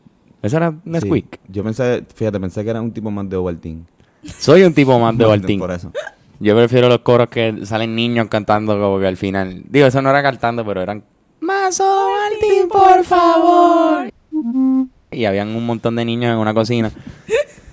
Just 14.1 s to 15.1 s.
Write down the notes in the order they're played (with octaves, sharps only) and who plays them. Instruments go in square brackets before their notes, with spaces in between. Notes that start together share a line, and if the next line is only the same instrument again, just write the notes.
[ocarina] D#4
A#3
C4